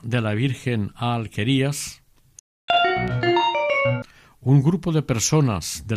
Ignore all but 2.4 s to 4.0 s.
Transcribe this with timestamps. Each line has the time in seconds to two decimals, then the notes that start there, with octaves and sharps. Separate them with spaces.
2.70 F5
2.84 F#4
2.97 B1
3.09 B2
3.23 F4
3.36 A#5
3.55 D5
3.70 C#5
3.85 B2